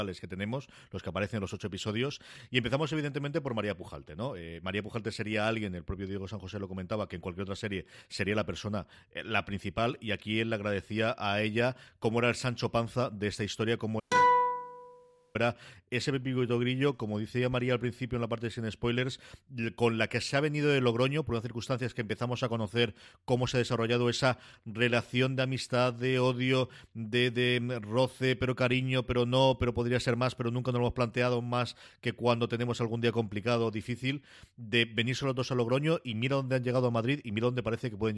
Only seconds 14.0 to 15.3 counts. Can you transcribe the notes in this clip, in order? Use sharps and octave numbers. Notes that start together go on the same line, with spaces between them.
B4